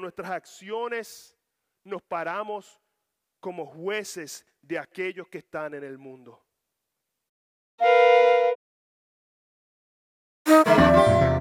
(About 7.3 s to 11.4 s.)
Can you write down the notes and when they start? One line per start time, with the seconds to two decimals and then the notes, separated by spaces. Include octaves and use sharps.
7.80 A#4 B4 F5
10.47 D#4
10.66 D3 G#3 A#3 E5
10.78 D#2 A2 F3 C4 D4 D5
10.94 F4 G4
11.06 F#2 A#2
11.21 E2 C3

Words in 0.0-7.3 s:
nuestras acciones nos paramos como jueces de aquellos que están en el mundo.